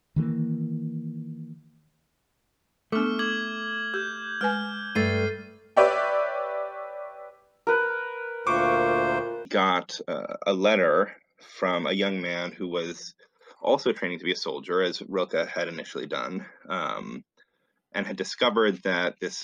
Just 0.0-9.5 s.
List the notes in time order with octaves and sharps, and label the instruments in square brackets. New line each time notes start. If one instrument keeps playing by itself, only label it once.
[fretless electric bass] D#3 E3 G#3 A#3
[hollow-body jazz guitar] A3 [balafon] B3 D4 A4 [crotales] D6 F6
[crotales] D6 G#6 F#7
[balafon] G4 [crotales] G6
[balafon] G#3 B4 G#5 [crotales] F6
[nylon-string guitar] G2 A3 [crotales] A6 C7 D#7
[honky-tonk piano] G4 B4 C#5 D5 E5 G5
[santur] A#4 B4
[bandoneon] D2 A#2 C5 [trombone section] F4 [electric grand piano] C#6 D6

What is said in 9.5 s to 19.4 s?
got uh, a letter from a young man who was also training to be a soldier, as Rilke had initially done, um, and had discovered that this